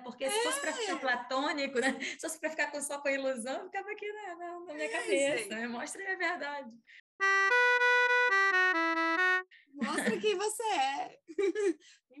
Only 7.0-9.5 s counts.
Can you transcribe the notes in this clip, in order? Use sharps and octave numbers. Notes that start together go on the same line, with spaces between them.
G4
B4
B4
B4
G4
F#4
E4
E4
F#4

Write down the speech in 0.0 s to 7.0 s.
Porque se é. fosse para ficar platônico, né? Se fosse para ficar com, só com a ilusão, ficava aqui né? na, na minha é, cabeça. Né? Mostra a verdade.